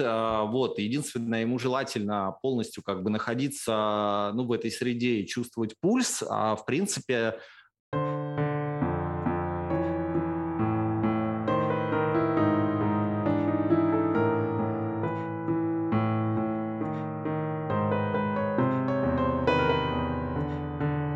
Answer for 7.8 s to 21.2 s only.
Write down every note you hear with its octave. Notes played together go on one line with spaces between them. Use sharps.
D3 C5
D3
F2
F2
E3 C#5
E3
A2
A2
D#3 C5
B4
D#3 A#4
E4
G#2 D#4
G#2
E3 D4
D#4
E3 E4
A4
A2 A#4
A2
E3 B4
E3
A2
A2
D#3
D#3
G#2 C5
B4
G#2 B4
C#5
C3 C5
C#5
E2
C5
D#3 B4
A#4
B4
E2
D3
D3